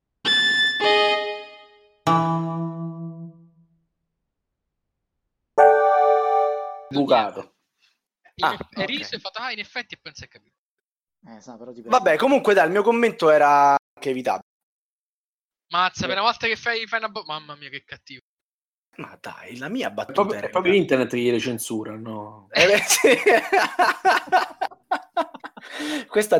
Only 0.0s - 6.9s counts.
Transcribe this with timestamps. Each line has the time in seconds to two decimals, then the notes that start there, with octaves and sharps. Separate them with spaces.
0.25 A6
0.80 G#4 D#5
2.07 E3
5.58 A4 D5 F#5 G5 D6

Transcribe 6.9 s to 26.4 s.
bucato. In Ah, eff- È ok. riso e fatto, ah, in effetti, e pensa è capito. Eh, sa, però ti Vabbè, comunque dai, il mio commento era anche evitabile. Mazza, per una volta che fai, fai una... bo- Mamma mia, che cattivo. Ma dai, la mia È battuta proprio, era è proprio internet che gliele censura, no? Eh. Questa